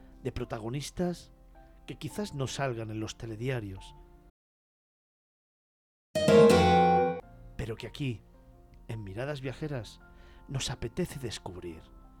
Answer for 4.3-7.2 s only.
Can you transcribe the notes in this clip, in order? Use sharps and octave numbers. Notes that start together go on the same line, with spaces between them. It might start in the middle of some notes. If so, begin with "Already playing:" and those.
D#5
G#3 A3 A#4 C5 C#5 E5
F2 F#4 B4 F#5 G5